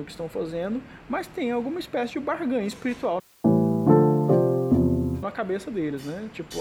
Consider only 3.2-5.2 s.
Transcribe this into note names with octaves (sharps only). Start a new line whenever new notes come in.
A2 E3 G3
D3 F3 A3 D4 A4
C3 F3 C4 G4 D5
E2 C3 F3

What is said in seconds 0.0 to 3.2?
que estão fazendo, mas tem alguma espécie de barganha espiritual